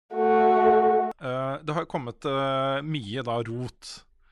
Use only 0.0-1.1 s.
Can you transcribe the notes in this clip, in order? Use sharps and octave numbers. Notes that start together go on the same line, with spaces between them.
A3 F#4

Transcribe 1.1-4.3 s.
Eh, det har kommet eh, mye da rot